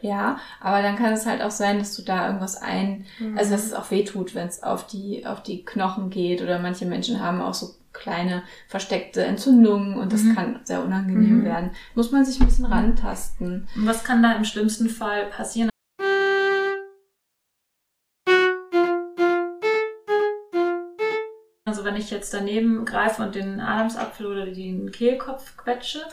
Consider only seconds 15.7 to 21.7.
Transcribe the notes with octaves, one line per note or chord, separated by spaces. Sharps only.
G4
F#4
F4
F4
A4
G#4
F4
A4